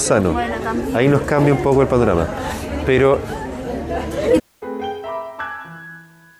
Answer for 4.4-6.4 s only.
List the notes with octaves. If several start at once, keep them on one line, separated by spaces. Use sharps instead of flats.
A3 C4 G#4 B4
G#4 G5 G7
E5 A#5 B5 D6
G#5 A5 D6 E6 F#6 G#6
E3